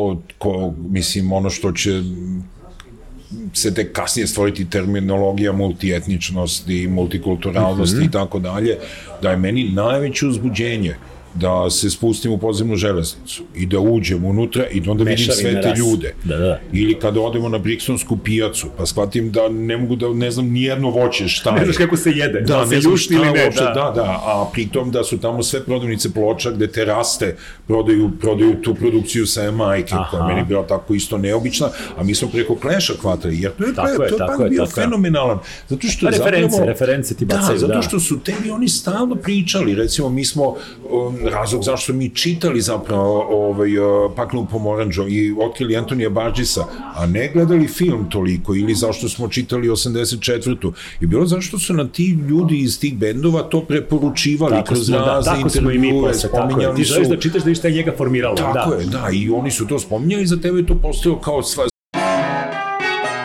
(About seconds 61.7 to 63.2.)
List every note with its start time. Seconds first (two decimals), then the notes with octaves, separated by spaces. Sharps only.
61.94 F#2 E4 F4
62.16 E2 G#2 C#3
62.52 G4
62.80 F#4 G#4
63.03 B2 D#5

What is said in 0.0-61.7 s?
ko, mislim, ono što će se tek kasnije stvoriti terminologija multietničnosti, multikulturalnosti Mhm. i tako dalje, da je meni najveće uzbuđenje da se spustim u podzemnu železnicu i da uđem unutra i da onda vidim Mešavina sve te rasa. ljude. Da, da. Ili kada odemo na Brixtonsku pijacu, pa shvatim da ne mogu da, ne znam, nijedno voće šta je. Ne znaš kako se jede, Da, da se ljušti ili ne, uopšte, da. da, da, a pritom da su tamo sve prodavnice ploča gde te raste, prodaju, prodaju tu produkciju sa Majke, koja je meni bila tako isto neobična, a mi smo preko Kleša hvatali, jer to je, Tako je, to je tako je, bio tako fenomenalan, zato što Pa reference, zapravo... reference ti bacaju, da. da. zato što su tebi oni stalno pričali, recimo mi smo, um, razlog zašto smo mi čitali zapravo ovaj, uh, Paknu pomoranđo i otkrili Antonija Barđisa, a ne gledali film toliko, ili zašto smo čitali 84. I bilo zašto su na ti ljudi iz tih bendova to preporučivali Tako kroz smo, da, razne tako smo i mi intervjue, posle, tako je. spominjali Ti želiš da čitaš da vidiš šta je njega formiralo. Tako da. je, da, i oni su to spominjali i za tebe je to postao kao stvar,